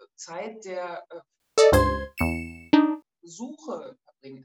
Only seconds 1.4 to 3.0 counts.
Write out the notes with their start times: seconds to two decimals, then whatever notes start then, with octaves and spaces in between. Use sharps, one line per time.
1.58 A4 D5 D#5
1.72 C#2 G2 C5 C6 G#6
2.18 E2 C#7 E7
2.73 D4 D#4